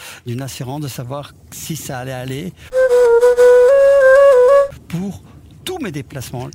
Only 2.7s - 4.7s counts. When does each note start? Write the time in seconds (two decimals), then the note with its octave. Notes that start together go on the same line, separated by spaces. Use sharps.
2.73 C5
2.89 B4
3.05 A#4
3.21 B4
3.36 B4
3.69 C#5
4.01 C5
4.16 C#5
4.33 B4
4.49 C#5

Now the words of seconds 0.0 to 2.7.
d'une assurance de savoir si ça allait aller